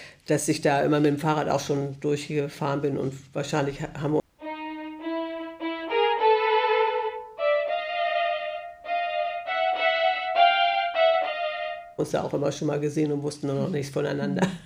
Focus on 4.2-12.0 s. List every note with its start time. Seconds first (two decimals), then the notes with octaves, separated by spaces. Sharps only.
4.42 D#4
5.01 E4
5.61 E4
5.90 G#4 A#4
6.19 A4 B4
7.39 D5 E5
7.68 D#5 F5
8.86 D#5 F5
9.46 E5 F#5
9.75 E5 F#5
10.35 F5 G5
10.94 E5 F#5
11.23 D#5 F5